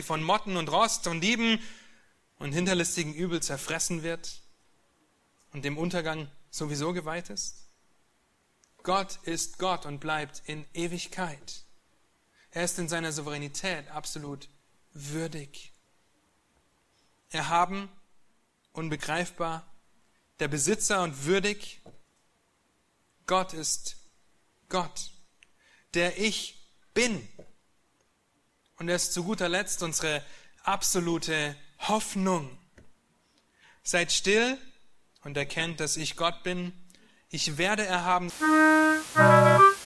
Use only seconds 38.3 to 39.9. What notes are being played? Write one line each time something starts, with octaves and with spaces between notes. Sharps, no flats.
D#4
B2 G3 D#4
E4
E4
G4